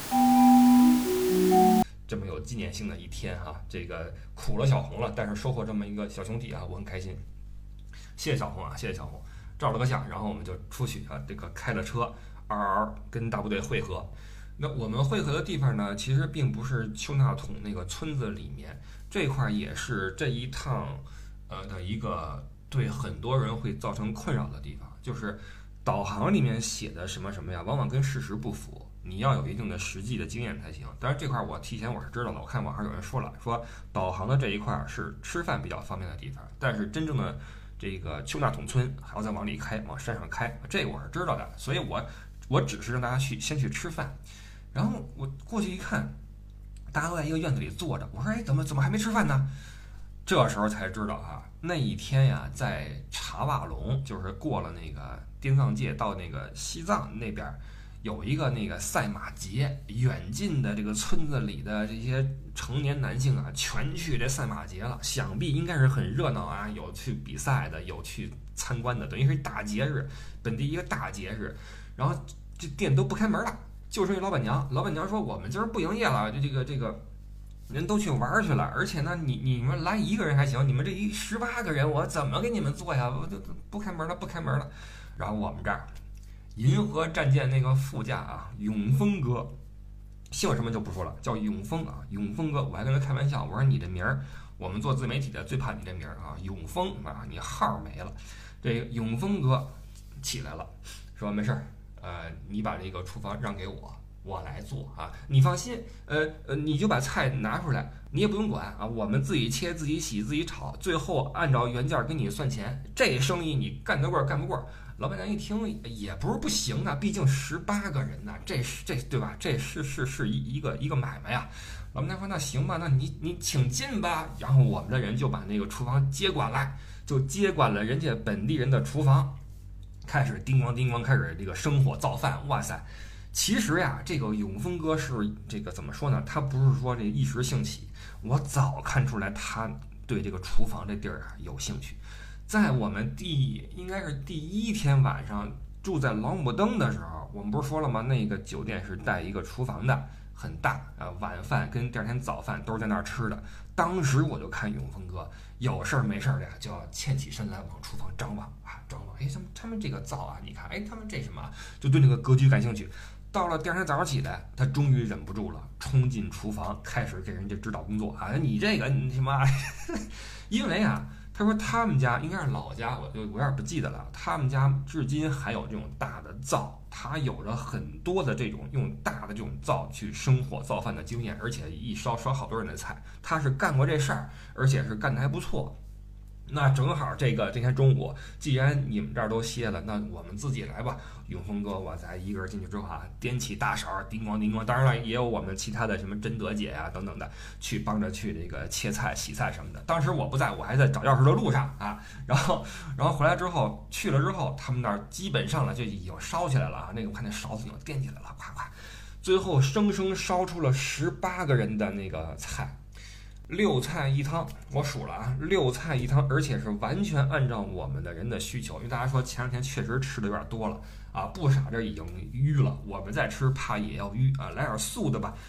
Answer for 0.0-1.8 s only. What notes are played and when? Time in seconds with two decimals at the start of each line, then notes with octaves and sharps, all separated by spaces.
0.11 B3 G5
0.36 B3
0.59 B3
0.81 D#4
1.04 F#4
1.29 F#3
1.51 A3 F#5